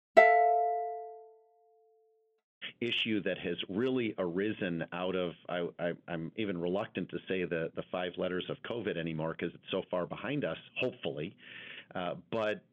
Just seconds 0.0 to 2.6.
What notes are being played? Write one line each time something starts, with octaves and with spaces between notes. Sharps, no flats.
A4 E5 F5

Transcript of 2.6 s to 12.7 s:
issue that has really arisen out of, I, am even reluctant to say the, the five letters of COVID anymore because it's so far behind us, hopefully. Uh, but